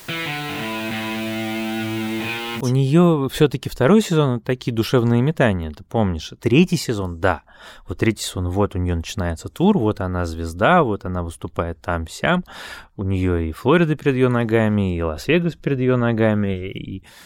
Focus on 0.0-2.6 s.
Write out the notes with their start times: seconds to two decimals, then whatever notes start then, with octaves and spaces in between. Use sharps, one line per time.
0.09 E3
0.26 D3
0.49 G2
0.58 A2
0.91 A2
2.20 A#2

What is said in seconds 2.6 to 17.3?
У нее все-таки второй сезон такие душевные метания, ты помнишь? Третий сезон, да. Вот третий сезон, вот у нее начинается тур, вот она звезда, вот она выступает там-сям. У нее и Флорида перед ее ногами, и Лас-Вегас перед ее ногами, и